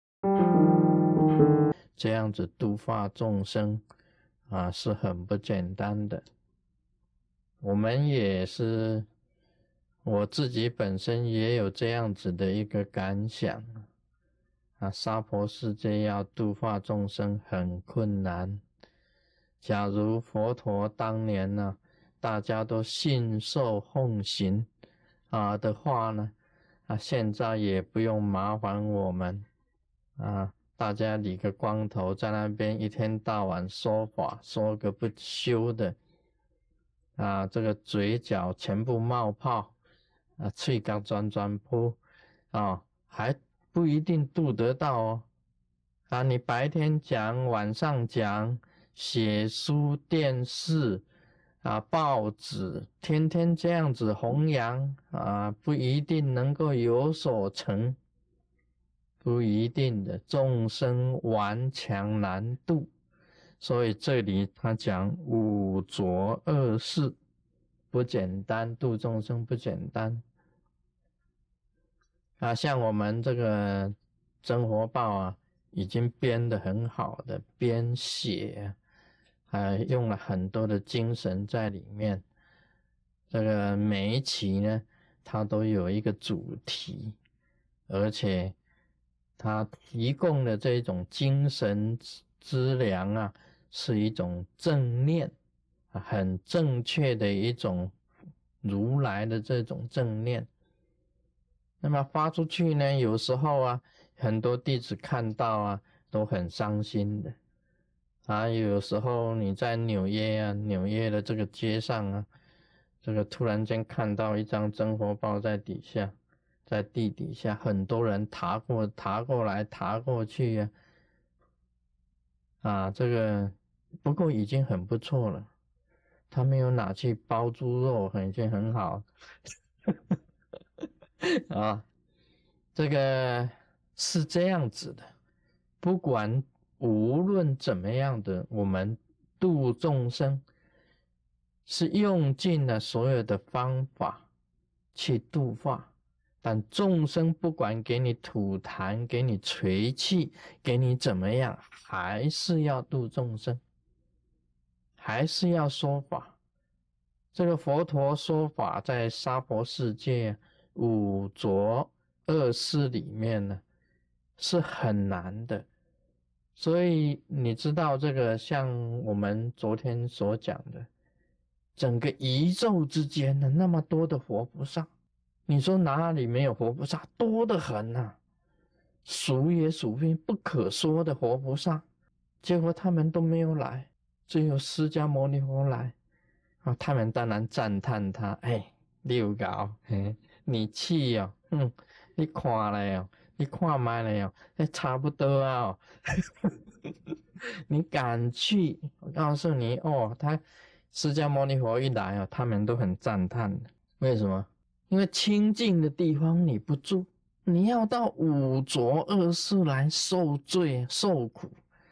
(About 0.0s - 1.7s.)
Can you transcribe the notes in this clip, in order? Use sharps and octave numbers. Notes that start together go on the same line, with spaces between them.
G3
F3
D#3
D#3
D3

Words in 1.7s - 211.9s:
这样子度化众生啊，是很不简单的。我们也是，我自己本身也有这样子的一个感想啊。娑婆世界要度化众生很困难。假如佛陀当年呢，大家都信受奉行啊的话呢，啊，现在也不用麻烦我们啊，大家理个光头在那边一天到晚说法，说个不休的。啊，这个嘴角全部冒泡，啊，脆刚转转扑，啊，还不一定度得到哦。啊，你白天讲，晚上讲，写书、电视，啊，报纸，天天这样子弘扬，啊，不一定能够有所成，不一定的，众生顽强难度。所以这里他讲五浊恶世不简单，度众生不简单啊！像我们这个真活报啊，已经编的很好的编写，还用了很多的精神在里面。这个每一期呢，它都有一个主题，而且它提供的这种精神资粮啊。是一种正念，很正确的一种如来的这种正念。那么发出去呢，有时候啊，很多弟子看到啊，都很伤心的啊。有时候你在纽约啊，纽约的这个街上啊，这个突然间看到一张真活报在底下，在地底下，很多人爬过、爬过来、爬过去呀，啊，这个。不过已经很不错了，他没有拿去包猪肉，已经很好。啊，这个是这样子的，不管无论怎么样的，我们度众生是用尽了所有的方法去度化，但众生不管给你吐痰，给你捶气，给你怎么样，还是要度众生。还是要说法，这个佛陀说法在娑婆世界五浊恶世里面呢，是很难的。所以你知道这个，像我们昨天所讲的，整个宇宙之间的那么多的活菩萨，你说哪里没有活菩萨？多得很呐，数也数不不可说的活菩萨，结果他们都没有来。只有释迦牟尼佛来啊，他们当然赞叹他。哎，六搞，嘿，你去哦，嗯，你看了哦，你看买了哦，哎，差不多啊。你敢去？我告诉你哦，他释迦牟尼佛一来哦，他们都很赞叹。为什么？因为清净的地方你不住，你要到五浊恶世来受罪受苦。